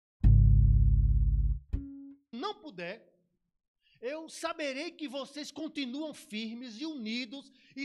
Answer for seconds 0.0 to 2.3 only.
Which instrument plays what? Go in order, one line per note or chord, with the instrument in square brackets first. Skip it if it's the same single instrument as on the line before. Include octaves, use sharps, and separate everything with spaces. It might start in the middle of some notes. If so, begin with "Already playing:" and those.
[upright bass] G#1 C#2
C#4